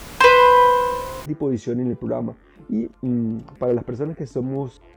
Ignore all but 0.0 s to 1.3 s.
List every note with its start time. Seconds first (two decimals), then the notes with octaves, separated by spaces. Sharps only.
0.20 B4 C5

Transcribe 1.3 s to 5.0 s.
tipo de edición en el programa. Y mm, para las personas que somos